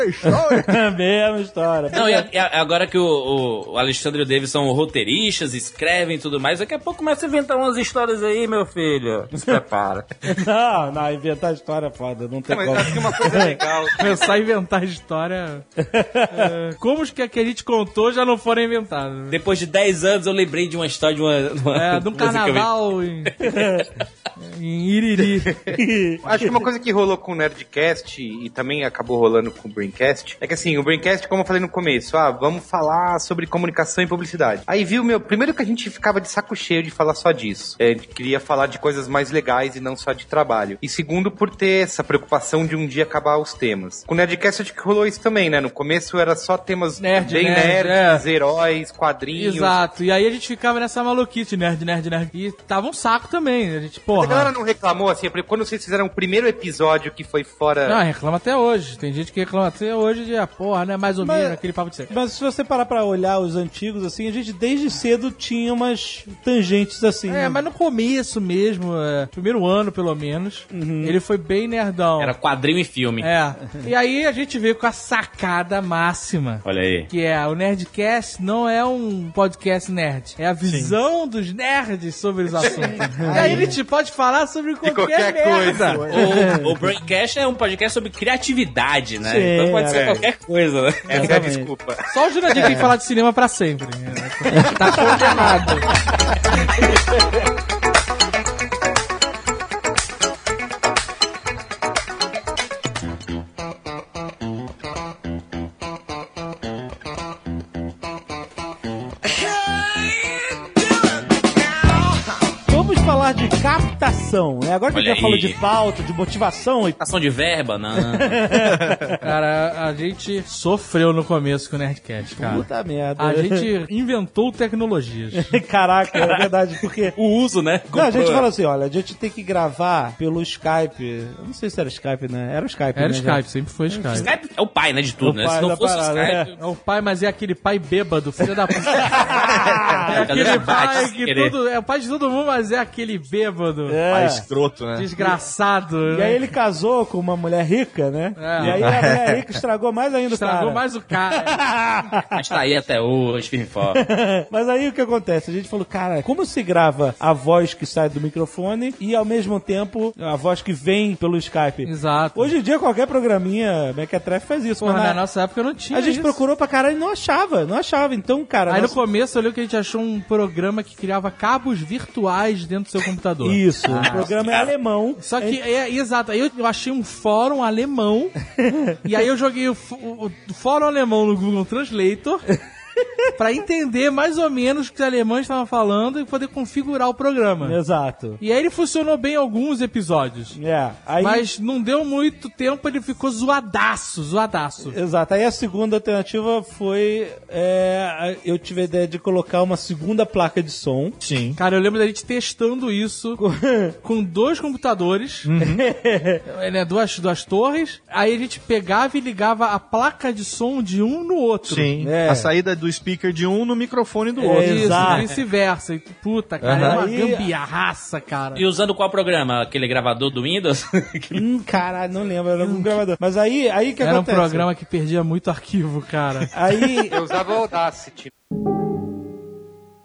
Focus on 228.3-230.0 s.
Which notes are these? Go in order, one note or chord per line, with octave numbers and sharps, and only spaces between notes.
G#1 G#4
G4
E3
G#4
G2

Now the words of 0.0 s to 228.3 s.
história. Mesma história. Não, e, a- e a- agora que o, o- o Alexandre e o David são roteiristas, escrevem e tudo mais, daqui a pouco começa a inventar umas histórias aí, meu filho. Se prepara. Não, não, inventar história é foda, não tem Mas como. acho que uma coisa legal. Começar a inventar história. é, como os que a gente contou já não foram inventados. Depois de 10 anos eu lembrei de uma história de uma. uma É, de um carnaval em, Iriri. Acho que uma coisa que rolou com o Nerdcast e também acabou rolando com o Braincast é que assim, o Braincast, como eu falei no começo, ah, vamos falar sobre comunicação e publicidade. Aí viu, meu, primeiro que a gente ficava de saco cheio de falar só disso. É, a gente queria falar de coisas mais legais e não só de trabalho. E segundo, por ter essa preocupação de um dia acabar os temas. Com o Nerdcast acho que rolou isso também, né? No começo era só temas Nerd, bem nerd, nerds, heróis, quadrinhos. Exato. E aí a gente ficava nessa maluquice, nerd, nerd, nerd. E tava um saco também. A gente, A porra. galera não reclamou assim, porque quando vocês fizeram o primeiro episódio que foi fora. Não, reclama até hoje. Tem gente que reclama até hoje de, ah, porra, né? Mais ou menos, aquele papo de sempre. Mas se você parar pra olhar os antigos, assim, a gente desde cedo tinha umas tangentes assim. É, né? mas no começo mesmo, é, primeiro ano pelo menos, ele foi bem nerdão. Era quadrinho e filme. É. E aí a gente veio com a sacada máxima. Olha aí. Que é, o Nerdcast não é um podcast nerd. É a visão dos nerds sobre os assuntos. e aí a gente pode falar sobre qualquer, qualquer merda. O, o Braincast é um podcast sobre criatividade, né? Sim, então pode ser é. qualquer coisa, né? Essa é a desculpa. Só o Jurandir tem que falar de cinema pra sempre. tá condenado. Dictação. Né? Agora que a Olha gente já falou de pauta, de motivação e Ação de verba, não. Cara, a gente sofreu no começo com o Nerdcast, cara. Puta merda. A gente inventou tecnologias. Caraca, é verdade, porque. o uso, né? Não, a gente falou assim: olha, a gente tem que gravar pelo Skype. Eu não sei se era Skype, né? Era o Skype, Era né? já? Skype, sempre foi Skype. Skype é o pai, né, de tudo, O né? Se não fosse o parada, Skype... É o pai, mas é aquele pai bêbado, filho da puta. é aquele a pai que tudo. É o pai de todo mundo, mas é aquele bêbado. É. Pai escroto, né? Desgraçado. E né? aí ele casou com uma mulher rica, né? É. E aí a mulher rica estragou mais ainda Estragou o cara. mais o cara. Mas tá aí até hoje, firme. Mas aí o que acontece? A gente falou, cara, como se grava a voz que sai do microfone e ao mesmo tempo a voz que vem pelo Skype? Exato. Hoje em dia qualquer programinha Mequetrefe faz isso. Porra, mas na na- nossa época não tinha a gente isso. procurou pra caralho e não achava, não achava. Então, cara. Aí no nossa- começo eu lembro que a gente achou um programa que criava cabos virtuais dentro do seu computador. Isso, o programa é alemão. Só que, é, exato, aí eu, eu achei um fórum alemão, e aí eu joguei o, o- o fórum alemão no Google Translator, pra entender mais ou menos o que os alemães estavam falando e poder configurar o programa. Exato. E aí ele funcionou bem em alguns episódios. É, aí... Mas não deu muito tempo, ele ficou zoadaço, zoadaço. Exato. Aí a segunda alternativa foi. é, eu tive a ideia de colocar uma segunda placa de som. Sim. Cara, eu lembro da gente testando isso com dois computadores, né, duas, duas torres. Aí a gente pegava e ligava a placa de som de um no outro. Sim. É. A saída do speaker de um no microfone do É, outro. Isso, Exato. vice-versa. E, Puta, cara, é Aham. uma Aí- gambiarraça, cara. E usando qual programa? Aquele gravador do Windows? Hum, caralho, não lembro, era um gravador. Mas aí, aí que Era um acontece? programa que perdia muito arquivo, cara. Aí. Eu usava o Audacity